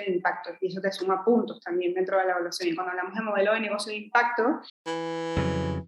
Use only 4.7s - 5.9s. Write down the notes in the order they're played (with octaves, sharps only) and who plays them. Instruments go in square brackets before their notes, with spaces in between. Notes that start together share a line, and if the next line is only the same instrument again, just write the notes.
[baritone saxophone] E3
[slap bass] F2 C#3 F#3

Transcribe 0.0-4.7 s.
de impacto y eso te suma puntos también dentro de la evaluación. Y cuando hablamos de modelo de negocio de impacto,